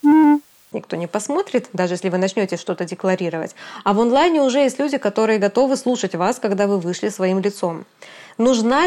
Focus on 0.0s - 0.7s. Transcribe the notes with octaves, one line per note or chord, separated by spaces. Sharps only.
D4
D#4
D4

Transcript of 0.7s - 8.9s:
никто не посмотрит, даже если вы начнете что-то декларировать. А в онлайне уже есть люди, которые готовы слушать вас, когда вы вышли своим лицом. Нужна